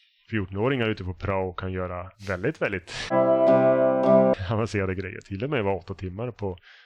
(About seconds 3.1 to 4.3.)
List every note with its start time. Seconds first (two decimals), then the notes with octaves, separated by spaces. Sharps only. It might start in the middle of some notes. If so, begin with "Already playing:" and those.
Already playing: C3 G3 E4
3.47 C3 G3
4.03 C3 G3